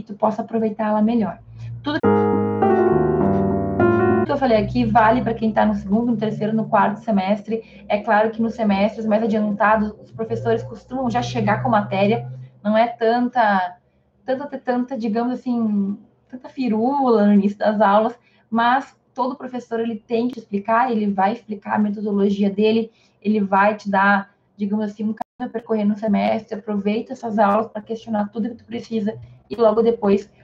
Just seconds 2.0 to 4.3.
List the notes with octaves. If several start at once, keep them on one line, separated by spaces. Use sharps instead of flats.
G#2 G#4 A#4
G#2
A3 G4
F#4
F4
F#4
D#2
G2
G2
A2 F4
F#4
A2